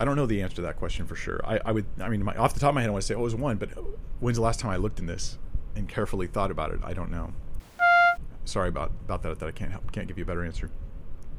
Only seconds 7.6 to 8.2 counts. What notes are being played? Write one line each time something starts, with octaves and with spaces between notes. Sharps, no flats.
F5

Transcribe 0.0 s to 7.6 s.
I don't know the answer to that question for sure. I, I would. I mean, my, off the top of my head, I want to say, oh, it was one. But when's the last time I looked in this and carefully thought about it? I don't know.